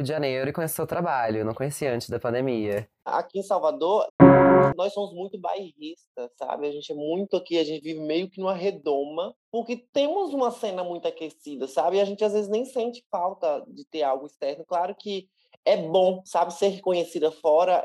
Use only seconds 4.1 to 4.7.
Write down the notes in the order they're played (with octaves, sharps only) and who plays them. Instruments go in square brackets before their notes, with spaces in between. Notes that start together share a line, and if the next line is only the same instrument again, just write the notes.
[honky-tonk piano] C#2 C#3 F#3 C#4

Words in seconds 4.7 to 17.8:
nós somos muito bairristas, sabe? A gente é muito aqui, a gente vive meio que numa redoma, porque temos uma cena muito aquecida, sabe? E a gente às vezes nem sente falta de ter algo externo. Claro que é bom, sabe? Ser reconhecida fora